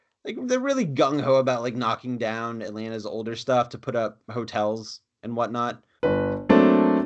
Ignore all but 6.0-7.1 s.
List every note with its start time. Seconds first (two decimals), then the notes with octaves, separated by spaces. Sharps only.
6.03 G1 B4
6.49 F#3 A3 A#3 C4 D4